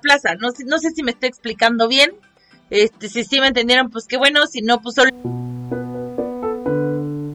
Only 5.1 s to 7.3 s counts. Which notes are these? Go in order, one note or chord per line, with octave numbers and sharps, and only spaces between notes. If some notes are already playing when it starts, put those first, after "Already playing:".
Already playing: B3
B2
B3 B4
B4
B3 D5
A4
D3 B4